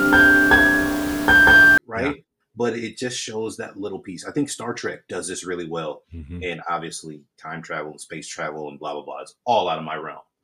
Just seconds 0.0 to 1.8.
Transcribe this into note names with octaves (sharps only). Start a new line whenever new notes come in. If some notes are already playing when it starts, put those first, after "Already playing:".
Already playing: D3 G3 C4 F6
G6
G#6
G6
G6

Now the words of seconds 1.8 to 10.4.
Right. But it just shows that little piece. I think Star Trek does this really well. Mm-hmm. And obviously, time travel and space travel and blah, blah, blah is all out of my realm.